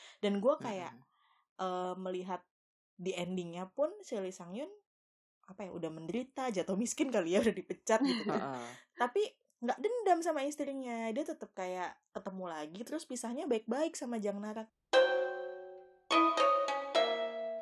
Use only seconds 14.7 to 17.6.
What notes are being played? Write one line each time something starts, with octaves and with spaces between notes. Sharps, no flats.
F#3 C5 G5
E4 D#5 C#6
C#5 D#5
C#4
A#3 E5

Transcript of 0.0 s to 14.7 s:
Dan gue kayak Mm-mm. eh, melihat di endingnya pun si Lee Sang Yun apa ya udah menderita jatuh miskin kali ya udah dipecat gitu kan. Tapi nggak dendam sama istrinya. Dia tetap kayak ketemu lagi terus pisahnya baik-baik sama Jang Nara.